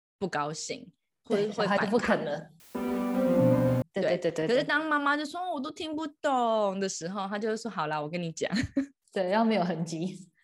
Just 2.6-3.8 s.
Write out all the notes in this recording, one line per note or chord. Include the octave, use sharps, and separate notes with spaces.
G3 B3
G3
G3 C4
F3
D4
B2
C5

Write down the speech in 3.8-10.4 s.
对对对对。可是当妈妈就说我都听不懂的时候，他就会说好啦，我跟你讲。对，要没有痕迹。